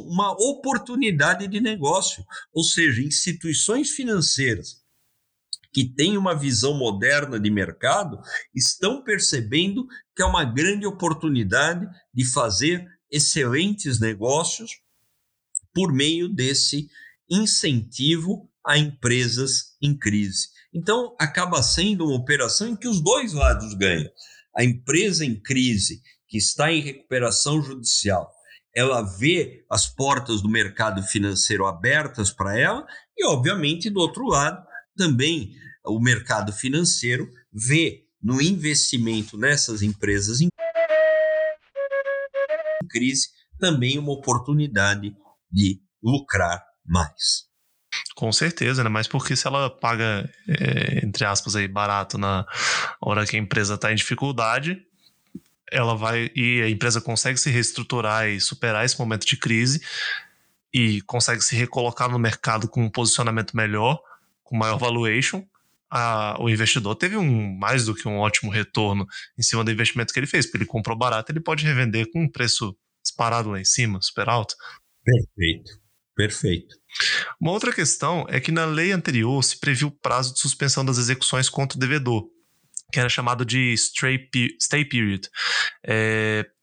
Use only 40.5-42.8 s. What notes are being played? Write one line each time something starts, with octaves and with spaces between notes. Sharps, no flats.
E5
E5
D#5
C#5
C#5
C#5
C#5
D#5
E5
D#5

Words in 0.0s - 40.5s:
uma oportunidade de negócio, ou seja, instituições financeiras que têm uma visão moderna de mercado estão percebendo que é uma grande oportunidade de fazer excelentes negócios por meio desse incentivo a empresas em crise. Então, acaba sendo uma operação em que os dois lados ganham. A empresa em crise que está em recuperação judicial, ela vê as portas do mercado financeiro abertas para ela e, obviamente, do outro lado, também o mercado financeiro vê no investimento nessas empresas em